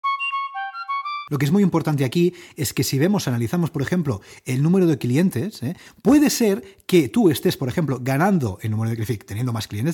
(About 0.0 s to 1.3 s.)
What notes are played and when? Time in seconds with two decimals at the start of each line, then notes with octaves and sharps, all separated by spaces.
0.04 C#6
0.19 F7
0.32 C#6
0.54 G5
0.73 F6
0.88 C#6
1.04 D6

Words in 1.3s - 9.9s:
Lo que es muy importante aquí es que si vemos, analizamos, por ejemplo, el número de clientes, ¿eh? puede ser que tú estés, por ejemplo, ganando el número de clientes, teniendo más clientes,